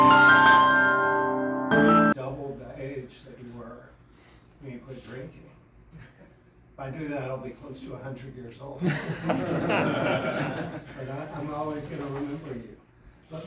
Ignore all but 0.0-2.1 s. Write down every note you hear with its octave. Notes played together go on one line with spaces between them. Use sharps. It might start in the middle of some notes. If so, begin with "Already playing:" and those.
Already playing: C3 G3 D4 A5 C6
F6
G6
G6
E3 A3 D4 G6
E6